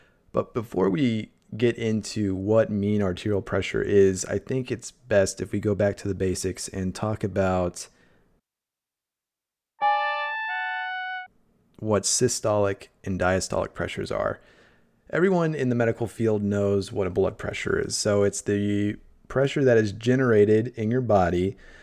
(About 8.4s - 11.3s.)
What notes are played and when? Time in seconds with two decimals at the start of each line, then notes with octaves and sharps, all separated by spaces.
9.82 D5 G#5 A5
10.49 F#5